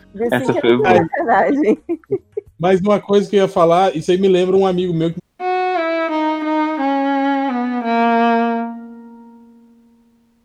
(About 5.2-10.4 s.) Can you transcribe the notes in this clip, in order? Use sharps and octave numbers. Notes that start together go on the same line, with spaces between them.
F#4
E4
D#4
D#4
C#4
B3
A#3